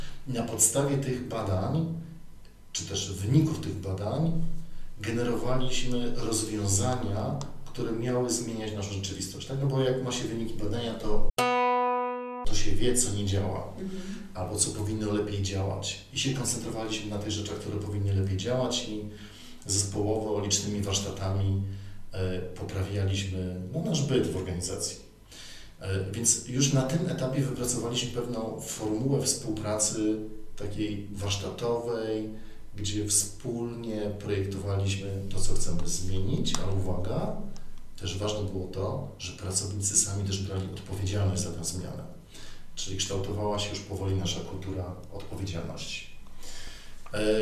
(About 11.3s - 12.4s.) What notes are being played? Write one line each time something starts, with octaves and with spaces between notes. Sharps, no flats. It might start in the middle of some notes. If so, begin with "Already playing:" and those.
B3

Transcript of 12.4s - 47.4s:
to się wie, co nie działa, mhm. albo co powinno lepiej działać. I się koncentrowaliśmy na tych rzeczach, które powinny lepiej działać i zespołowo, licznymi warsztatami e, poprawialiśmy no, nasz byt w organizacji. E, więc już na tym etapie wypracowaliśmy pewną formułę współpracy takiej warsztatowej, gdzie wspólnie projektowaliśmy to, co chcemy zmienić, ale uwaga, też ważne było to, że pracownicy sami też brali odpowiedzialność za tę zmianę. Czyli kształtowała się już powoli nasza kultura odpowiedzialności.